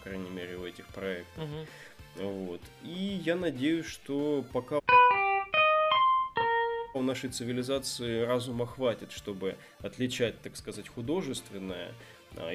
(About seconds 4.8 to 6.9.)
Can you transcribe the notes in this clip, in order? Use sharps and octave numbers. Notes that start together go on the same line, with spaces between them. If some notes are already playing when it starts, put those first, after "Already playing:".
B4
G4
D#5
C6
A#4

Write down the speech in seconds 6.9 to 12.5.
у нашей цивилизации разума хватит, чтобы отличать, так сказать, художественное, а,